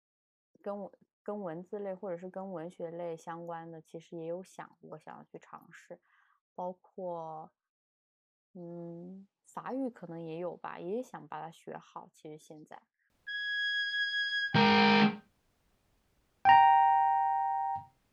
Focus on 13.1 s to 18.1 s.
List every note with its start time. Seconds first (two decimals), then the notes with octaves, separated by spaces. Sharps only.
13.30 G#6
14.56 G#3 A#4 G5
16.45 G5 A#5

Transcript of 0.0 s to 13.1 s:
跟我跟文字类或者是跟文学类相关的，其实也有想过想要去尝试，包括嗯法语可能也有吧，也想把它学好。其实现在，